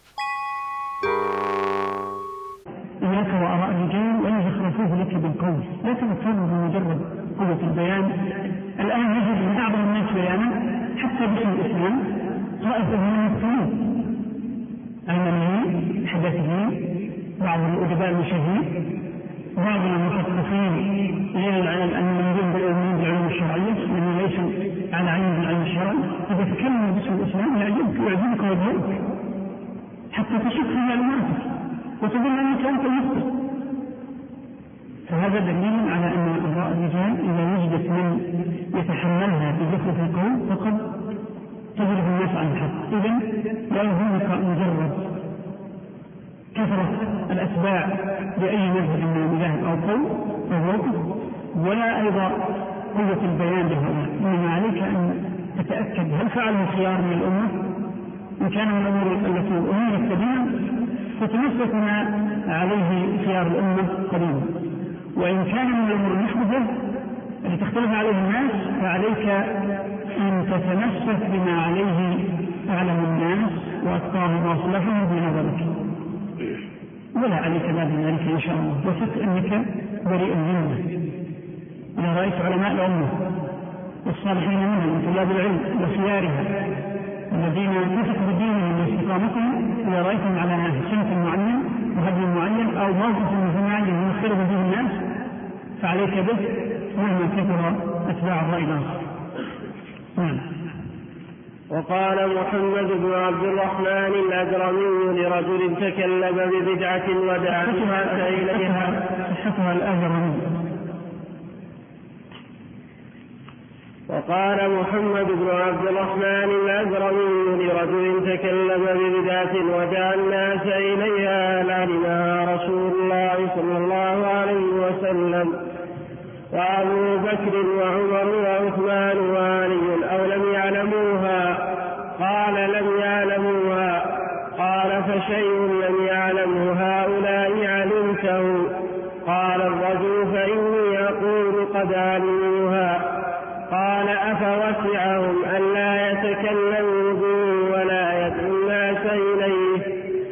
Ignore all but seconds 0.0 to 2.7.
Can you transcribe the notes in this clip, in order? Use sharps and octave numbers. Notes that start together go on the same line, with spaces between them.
G#5 C#6 B6 D#7
G2 G4 G#4 A#4 B5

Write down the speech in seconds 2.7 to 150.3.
إياك وآراء الرجال وإن زخرفوه لك بالقول. لا تتكلم بمجرد قوة البيان. الآن يجد من أعظم الناس بيانا حتى باسم الإسلام. طائفة من المسلمين علمانيين حدثيين بعض الأدباء المشاهير. بعض المثقفين غير العلم أن من بالعلوم الشرعية لأنه ليس على علم بالعلم الشرعي إذا تكلم باسم الإسلام يعجبك ويعجبك ويضايقك حتى تشك في معلوماتك وتظن أنك أنت مخطئ فهذا دليل على أن اراء الرجال إذا وجدت من يتحملها في ذكر القول فقد تجرب الناس عن الحق. اذا لا يهمك مجرد كثرة الأتباع لأي مذهب من المذاهب أو قول أو موقف ولا أيضا قوة البيان لهؤلاء إنما عليك أن تتأكد هل فعله خيار من الأمة؟ إن كان من الأمور التي أمورت قديما فتمسك ما عليه خيار الأمة قديما وإن كان من الأمور المحدثة التي تختلف عليه الناس فعليك أن تتمسك بما عليه أعلم الناس وأتقاهم وأصلحهم في نظرك ولا عليك بعد ذلك إن شاء الله وثق أنك بريء منه أنا رأيت علماء الأمة والصالحين منهم من طلاب العلم وخيارها الذين وثقوا بدينهم واستقامتهم اذا رايتهم على سمت معين وهدي معين أو موقف معين يختلف به الناس فعليك به مهما كثر اتباع الراي الآخر. نعم. وقال محمد بن عبد الرحمن الأجرمي لرجل تكلم ببدعة ودعا إليها صحتها الأجرمي. وقال محمد بن عبد الرحمن الأزرمي لرجل تكلم ببدعة ودعا الناس إليها لعلمها رسول الله صلى الله عليه وسلم. وأبو بكر وعمر وعثمان وعلي أو لم يعلموها قال لم يعلموها قال فشيء لم يعلمه هؤلاء علمته قال الرجل فإني أقول قد علموها قال أفوسعهم ألا يتكلموا به ولا يدعو الناس إليه